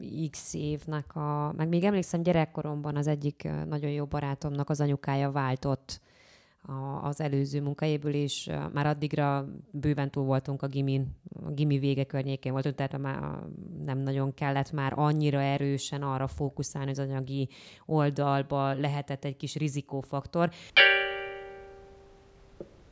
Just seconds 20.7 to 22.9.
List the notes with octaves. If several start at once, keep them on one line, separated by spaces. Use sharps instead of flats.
G4 A#4 C#5 D5 G5